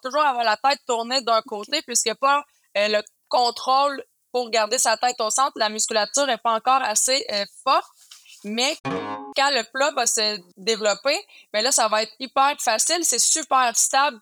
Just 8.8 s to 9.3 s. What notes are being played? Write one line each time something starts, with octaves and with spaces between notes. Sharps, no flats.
C3
F#2
G#2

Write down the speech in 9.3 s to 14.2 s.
quand le plat va se développer, ben là, ça va être hyper facile. C'est super stable